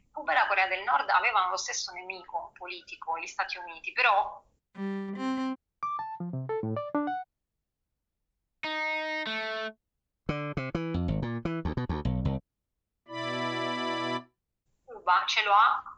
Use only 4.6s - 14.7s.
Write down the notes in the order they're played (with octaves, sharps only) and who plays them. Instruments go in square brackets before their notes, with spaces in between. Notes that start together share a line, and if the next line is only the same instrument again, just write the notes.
[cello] G3
C4
[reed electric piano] D6
A5
F3
C3
A4
A2
D5
D4
F#5
[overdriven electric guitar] D#4
A3
[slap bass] D3
C3
E3
F2
G#1
A#2
E3
D2
B2
D2
B1
C2
[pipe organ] B2 E4 D5 B5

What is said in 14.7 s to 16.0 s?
Cuba ce lo ha